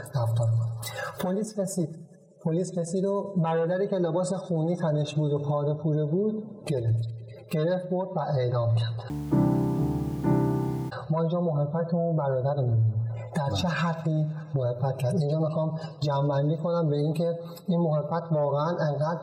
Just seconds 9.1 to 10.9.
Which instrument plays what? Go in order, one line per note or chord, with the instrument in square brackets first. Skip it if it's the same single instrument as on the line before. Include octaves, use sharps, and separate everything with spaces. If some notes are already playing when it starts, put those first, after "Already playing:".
Already playing: [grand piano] D2
C3 E3 G3 D4
D2
C3 E3 G3 D4